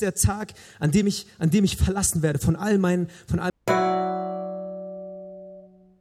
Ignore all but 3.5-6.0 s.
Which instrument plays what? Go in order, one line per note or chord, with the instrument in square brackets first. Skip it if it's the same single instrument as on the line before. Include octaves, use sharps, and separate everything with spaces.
[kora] F#3 E4 F#4 [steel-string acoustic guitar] D5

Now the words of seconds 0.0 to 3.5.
der Tag, an dem ich, an dem ich verlassen werde von all meinen, von all